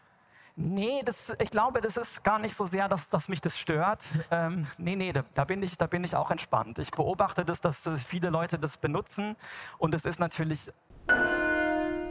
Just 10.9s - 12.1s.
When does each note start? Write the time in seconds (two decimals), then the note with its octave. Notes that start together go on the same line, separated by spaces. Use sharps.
11.09 D#4 F4 F#6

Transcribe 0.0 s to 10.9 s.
Nee, das, ich glaube, das ist gar nicht so sehr, dass, dass mich das stört. Ähm, nee, nee, da, da, bin ich, da bin ich auch entspannt. Ich beobachte das, dass viele Leute das benutzen und es ist natürlich